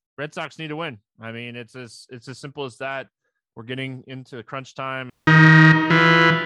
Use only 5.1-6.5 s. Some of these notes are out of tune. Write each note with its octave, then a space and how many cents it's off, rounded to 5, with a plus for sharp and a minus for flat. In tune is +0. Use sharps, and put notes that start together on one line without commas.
D#3 +30 D#4 +0
E3 +0 F4 +0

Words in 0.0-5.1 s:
Red Sox need to win. I mean, it's as it's as simple as that. We're getting into crunch time